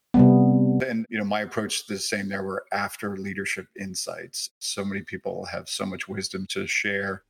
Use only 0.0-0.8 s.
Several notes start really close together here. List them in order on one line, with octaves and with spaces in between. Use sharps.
B3 G3 C3